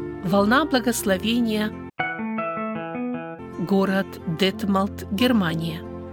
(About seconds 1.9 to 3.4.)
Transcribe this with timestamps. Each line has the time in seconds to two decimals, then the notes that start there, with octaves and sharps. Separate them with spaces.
2.00 E3 F#5
2.19 A3
2.38 E3 E5
2.57 A3
2.75 E3
2.95 B3
3.14 E3